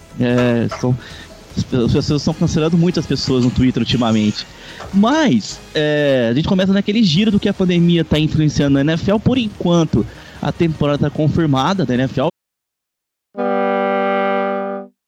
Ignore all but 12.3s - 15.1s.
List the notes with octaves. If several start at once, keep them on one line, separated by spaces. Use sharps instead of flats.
G3 B3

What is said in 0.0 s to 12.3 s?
É, são, as pessoas estão cancelando muitas pessoas no Twitter ultimamente. Mas, é, a gente começa naquele giro do que a pandemia está influenciando na NFL. Por enquanto, a temporada está confirmada da NFL.